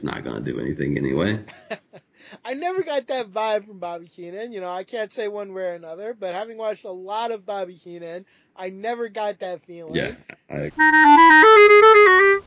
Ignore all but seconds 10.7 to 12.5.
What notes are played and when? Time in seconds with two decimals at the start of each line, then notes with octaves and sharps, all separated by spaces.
10.79 D#4
10.92 D#4
11.05 D4
11.17 E4
11.30 D#4
11.43 A4
11.57 G#4
11.69 G#4
11.82 A4
11.94 G#4
12.07 F#4
12.20 G4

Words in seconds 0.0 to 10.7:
not going to do anything anyway. I never got that vibe from Bobby Heenan. You know, I can't say one way or another, but having watched a lot of Bobby Heenan, I never got that feeling. Yeah, I agree.